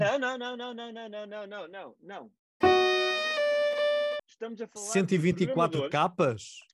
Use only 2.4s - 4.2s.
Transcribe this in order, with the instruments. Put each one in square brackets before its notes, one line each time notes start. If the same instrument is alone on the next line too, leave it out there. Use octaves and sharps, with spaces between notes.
[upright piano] F#4 [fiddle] D#5
[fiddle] D5
D5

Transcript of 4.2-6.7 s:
Estamos a falar 124 capas?